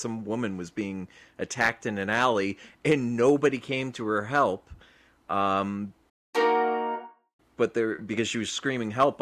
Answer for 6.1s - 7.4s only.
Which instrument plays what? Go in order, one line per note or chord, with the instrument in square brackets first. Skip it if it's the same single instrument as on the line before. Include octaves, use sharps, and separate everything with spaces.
[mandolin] A#3 D#4 F#4 A#4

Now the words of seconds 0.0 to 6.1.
Some woman was being attacked in an alley, and nobody came to her help. Um,